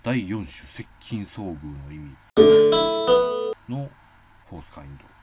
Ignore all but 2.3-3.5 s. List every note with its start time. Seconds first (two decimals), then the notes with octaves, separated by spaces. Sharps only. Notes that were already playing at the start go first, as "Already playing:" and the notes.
2.37 D3 A3
2.72 E4
3.08 B3